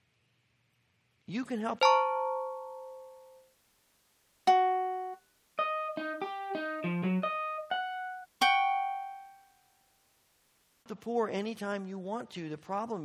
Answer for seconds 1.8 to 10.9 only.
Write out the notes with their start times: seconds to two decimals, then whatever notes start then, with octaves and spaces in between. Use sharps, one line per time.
1.81 C5 A5 A#5 C#6
4.47 F#4
5.59 D#5
5.97 D#4
6.22 G4
6.55 D#4
6.84 F3
7.03 F#3
7.23 D#5
7.71 F#5
8.41 F#5 G5 C#6